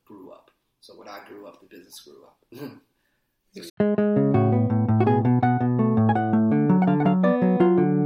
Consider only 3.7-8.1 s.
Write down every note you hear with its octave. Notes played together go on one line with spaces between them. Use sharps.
G#3
G#3
C#3
A2 F#4
B3
A2
A2
F#4
B2 G#4
B2
B2 F#5
B2
A3
A2
G#5
A2 F#5
A3
D3
F#3
F#5
D3 F5
F#5
F#3 F5
B3 D5
F#3
F#3 F4
D3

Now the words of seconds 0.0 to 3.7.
grew up. So when I grew up, the business grew up. so, Makes